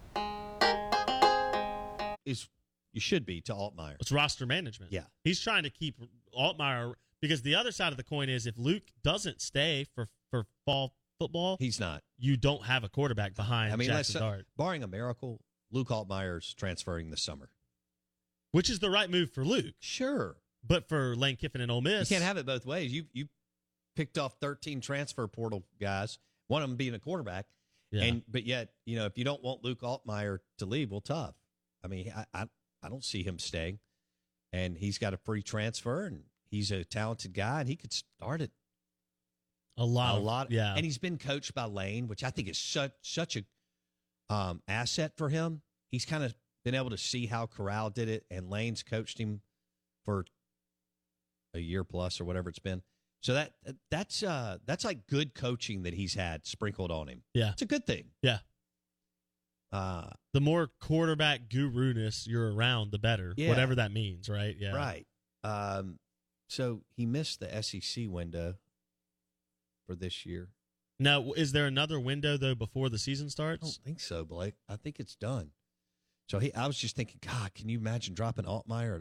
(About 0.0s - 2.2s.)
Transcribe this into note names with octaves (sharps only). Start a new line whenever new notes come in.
G#3
G#3 G4 A#4
G#4 C5
C4
G#4 C5
G#3
G#3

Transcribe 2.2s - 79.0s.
is you should be to Altmyer. It's roster management. Yeah. He's trying to keep Altmyer because the other side of the coin is if Luke doesn't stay for for fall football, He's not. you don't have a quarterback behind I mean, Jackson Dart, barring a miracle, Luke Altmyer's transferring this summer. Which is the right move for Luke. Sure. But for Lane Kiffin and Ole Miss, You can't have it both ways. You you picked off 13 transfer portal guys, one of them being a quarterback. Yeah. And but yet, you know, if you don't want Luke Altmyer to leave, well, tough. I mean, I, I I don't see him staying, and he's got a free transfer, and he's a talented guy, and he could start it a lot, a lot. yeah. and he's been coached by Lane, which I think is such such a um, asset for him. He's kind of been able to see how Corral did it, and Lane's coached him for a year plus or whatever it's been. So that that's uh that's like good coaching that he's had sprinkled on him. Yeah. It's a good thing. yeah. Uh The more quarterback guru-ness you're around, the better. Yeah. Whatever that means, right? Yeah. right. Um so he missed the SEC window for this year. Now, is there another window though before the season starts? I don't think so, Blake. I think it's done. So he, I was just thinking, God, can you imagine dropping Altmyer at